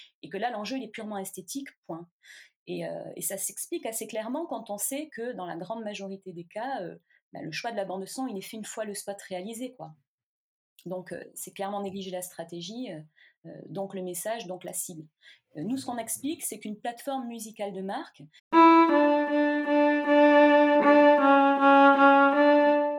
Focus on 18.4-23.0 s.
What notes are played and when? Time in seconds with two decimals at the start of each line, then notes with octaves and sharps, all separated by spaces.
18.54 E4
18.92 D4
19.30 D4
19.67 D4
20.07 D4
20.83 D4
21.21 C#4
21.59 C#4
21.97 C#4
22.35 D4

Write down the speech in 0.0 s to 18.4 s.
et que là, l'enjeu, il est purement esthétique, point. Euh, et, ça s'explique assez clairement quand on sait que dans la grande majorité des cas, euh, bah, le choix de la bande son, il est fait une fois le spot réalisé. Quoi. Donc euh, c'est clairement négliger la stratégie, donc le message, donc la cible. nous, ce qu'on explique, c'est qu'une plateforme musicale de marque,